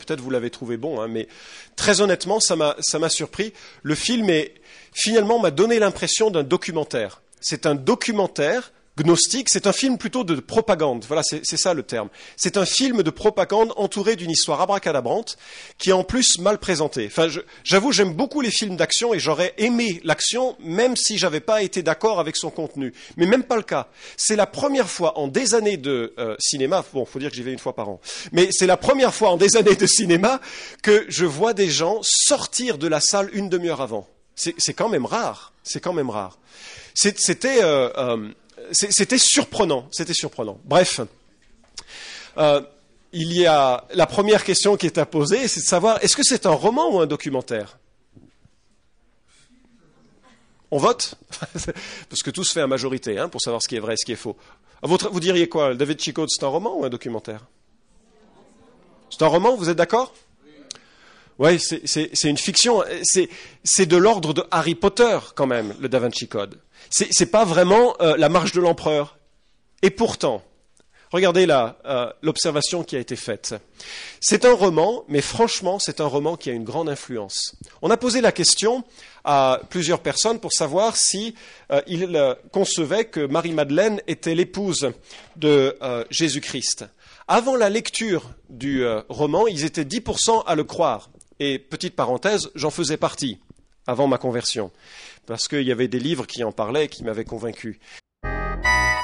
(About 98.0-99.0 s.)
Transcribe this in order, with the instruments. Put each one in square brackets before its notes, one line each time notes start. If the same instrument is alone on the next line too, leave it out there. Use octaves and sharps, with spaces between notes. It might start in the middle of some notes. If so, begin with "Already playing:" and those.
[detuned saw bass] F1 [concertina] G4 G#4 D#5
[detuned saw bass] B1 [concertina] D#5 F#5 A5 [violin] B5 [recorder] B6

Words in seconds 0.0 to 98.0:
Peut-être vous l'avez trouvé bon, hein, mais très honnêtement, ça m'a surpris. Le film est finalement m'a donné l'impression d'un documentaire. C'est un documentaire Gnostique, c'est un film plutôt de propagande. Voilà, c'est ça le terme. C'est un film de propagande entouré d'une histoire abracadabrante qui est en plus mal présentée. Enfin, j'avoue, j'aime beaucoup les films d'action et j'aurais aimé l'action même si j'avais pas été d'accord avec son contenu. Mais même pas le cas. C'est la première fois en des années de euh, cinéma. Bon, faut dire que j'y vais une fois par an. Mais c'est la première fois en des années de cinéma que je vois des gens sortir de la salle une demi-heure avant. C'est quand même rare. C'est quand même rare. C'était euh, euh, c'était surprenant, c'était surprenant. Bref, euh, il y a la première question qui est à poser, c'est de savoir est-ce que c'est un roman ou un documentaire? On vote? Parce que tout se fait à majorité hein, pour savoir ce qui est vrai et ce qui est faux. vous diriez quoi? David Chico, c'est un roman ou un documentaire? C'est un roman, vous êtes d'accord? Oui, c'est une fiction. C'est de l'ordre de Harry Potter quand même, le Da Vinci Code. C'est n'est pas vraiment euh, la marche de l'empereur. Et pourtant, regardez euh, l'observation qui a été faite. C'est un roman, mais franchement, c'est un roman qui a une grande influence. On a posé la question à plusieurs personnes pour savoir si euh, concevaient que Marie-Madeleine était l'épouse de Jésus-Christ. Avant la lecture du roman, ils étaient 10% à le croire. Et petite parenthèse, j'en faisais partie. Avant ma conversion, parce qu'il y avait des livres qui en parlaient qui m'avaient convaincu.